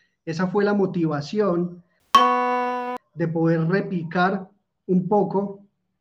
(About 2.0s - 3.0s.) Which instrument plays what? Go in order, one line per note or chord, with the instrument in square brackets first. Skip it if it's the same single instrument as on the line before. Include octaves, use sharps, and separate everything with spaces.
[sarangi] B3 [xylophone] C#6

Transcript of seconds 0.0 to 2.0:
esa fue la motivación